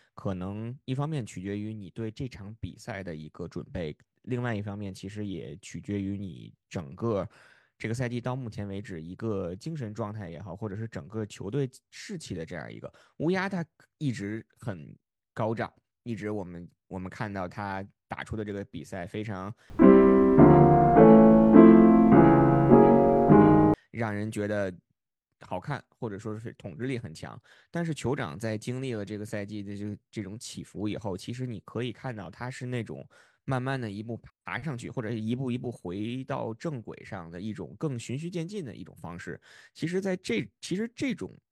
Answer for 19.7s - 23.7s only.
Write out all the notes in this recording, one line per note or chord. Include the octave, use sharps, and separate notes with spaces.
G3 C4 E4
D#2 D3 F3 A#3
E3 A3 C#4
F3 A3 C4 E4
C#2 C#3 E3
F#3 A#3 C#4 E4 G#4
G2 D#3 G#3